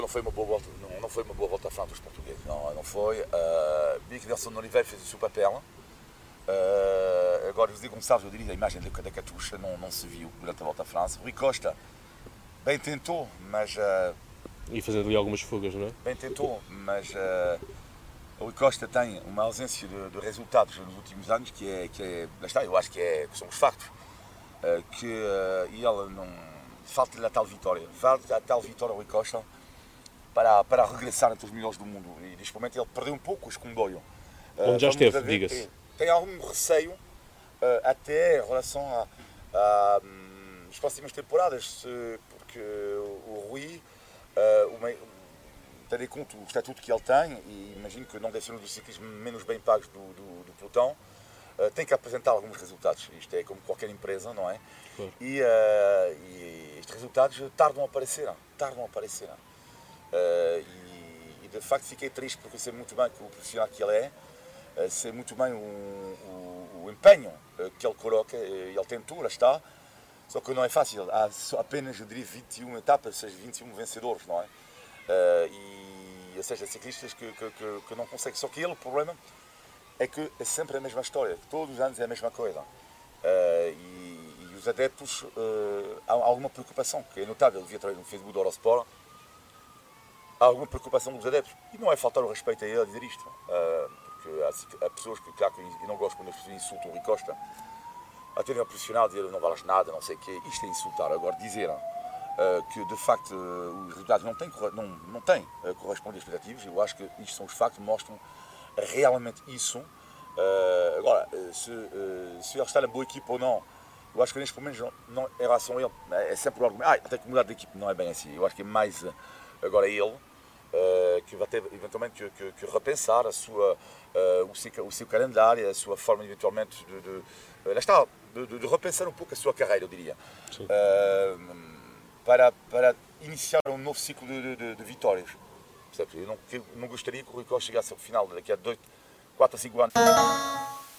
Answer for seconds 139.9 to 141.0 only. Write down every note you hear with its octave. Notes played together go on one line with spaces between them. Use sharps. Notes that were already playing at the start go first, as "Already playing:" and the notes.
A#3
E5
C#4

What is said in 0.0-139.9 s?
não foi uma boa volta, não, não foi uma boa volta à frente dos portugueses, não, não foi. Uh, vi que Nelson Oliveira fez o seu papel, Uh, agora, José Gonçalves, eu diria, a imagem da, Catuxa não, não se viu durante a volta à França. Rui Costa, bem tentou, mas. Uh, e fazendo ali algumas fugas, não é? Bem tentou, mas uh, Rui Costa tem uma ausência de, de, resultados nos últimos anos que é, que é lá está, eu acho que, é, que são os factos, uh, que uh, ele não falta-lhe a tal vitória, falta a tal vitória ao Rui Costa para, para regressar entre os melhores do mundo e neste momento ele perdeu um pouco o escondolho. Uh, Onde já esteve, diga-se. Tem algum receio até em relação a, a as próximas temporadas, porque o Rui, uma, tendo em conta o estatuto que ele tem, e imagino que não deve ser um dos ciclistas menos bem pagos do, do, do pelotão, uh, tem que apresentar alguns resultados. Isto é como qualquer empresa, não é? Claro. E, uh, e, estes resultados tardam a aparecer, tardam a aparecer. Uh, e, e, de facto fiquei triste porque eu sei muito bem que o profissional que ele é, sei muito bem o, o, o empenho que ele coloca, ele tentou, lá está, só que não é fácil. Há apenas, eu diria, 21 etapas, ou seja, 21 vencedores, não é? E, ou seja, ciclistas que, que, que, que, não conseguem. Só que ele, o problema é que é sempre a mesma história, todos os anos é a mesma coisa. E, e, os adeptos, há alguma preocupação, que é notável, eu através do Facebook do Eurosport, há alguma preocupação dos adeptos. E não é faltar o respeito a ele a dizer isto, porque há, há, pessoas que, claro, que não gostam quando as pessoas insultam o Rui Costa, a terem um profissional dizer não vales nada, não sei o quê, isto é insultar. Agora, dizer eh, que de facto eh, os resultados não têm, não, não têm eh, correspondido às expectativas. Eu acho que isto são os factos que mostram realmente isso. agora, se, se ele está na boa equipa ou não, eu acho que neste momento, não, em relação a ele, é sempre o argumento, ah, tem que mudar de equipe, não é bem assim. Eu acho que é mais agora ele que vai ter eventualmente que, que, que repensar a sua, o, seu, o seu calendário, a sua forma eventualmente de, de, de, está, de, de, repensar um pouco a sua carreira, eu diria. Uh, para, para iniciar um novo ciclo de, vitórias. Eu não, eu não, gostaria que o Rui Costa chegasse ao final, daqui a 4 a 5 anos,